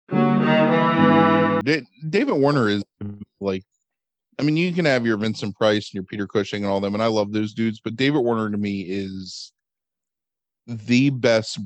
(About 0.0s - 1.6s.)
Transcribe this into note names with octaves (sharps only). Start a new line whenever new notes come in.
D3 F#3 G3 A#3
D#3
E3
G#2 D#3 G#3 B3 D4